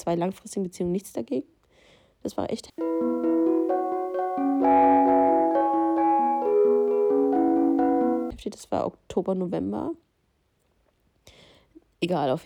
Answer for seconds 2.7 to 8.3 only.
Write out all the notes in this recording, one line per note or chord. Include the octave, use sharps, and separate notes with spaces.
E4 B4
B3
E4 B4
F#4
C#5 F#5
F#4
C#5 F#5
C#4
F#4 B4 E5 G#5
C#4
F#4 B4 E5 G#5
E4
C#5 G#5
E4
C#5 G#5
B3
G#4 B4
B3
G#4 B4
C#4
E4 B4 F#5
C#4
E4 B4 F#5
B3